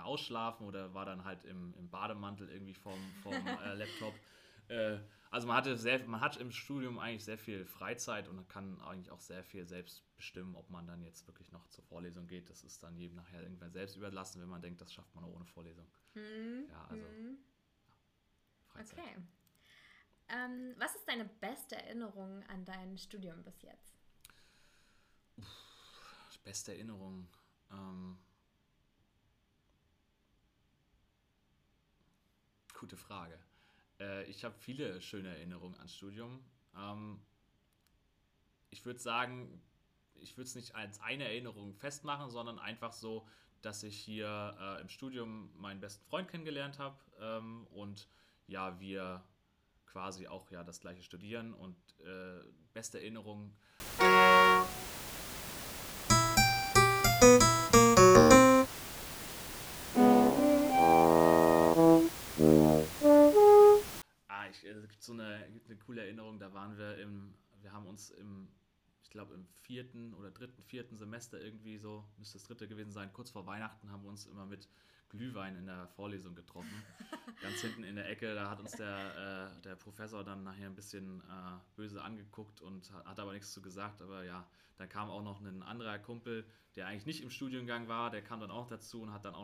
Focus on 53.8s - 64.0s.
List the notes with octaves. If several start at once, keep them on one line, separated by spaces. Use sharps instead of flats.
F#3 F#4 A#4 C#5
E4
G5
G4
F5
B3
E4
A#3
F#3
D#2
C4
C#2 G#3 B3
C4 D4
E2 G5
D#5
E3 E4
D#2
D4
G#4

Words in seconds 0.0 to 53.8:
ausschlafen oder war dann halt im, im Bademantel irgendwie vorm, vorm äh, Laptop. Äh, also man hatte sehr, man hat im Studium eigentlich sehr viel Freizeit und kann eigentlich auch sehr viel selbst bestimmen, ob man dann jetzt wirklich noch zur Vorlesung geht. Das ist dann jedem nachher irgendwann selbst überlassen, wenn man denkt, das schafft man auch ohne Vorlesung. Hm. Ja, also hm. ja, Freizeit. Okay. Ähm, was ist deine beste Erinnerung an dein Studium bis jetzt? Uff, beste Erinnerung. Ähm, gute Frage. Äh, ich habe viele schöne Erinnerungen ans Studium. Ähm, ich würde sagen, ich würde es nicht als eine Erinnerung festmachen, sondern einfach so, dass ich hier äh, im Studium meinen besten Freund kennengelernt habe ähm, und ja, wir quasi auch ja das gleiche studieren und äh, beste Erinnerung,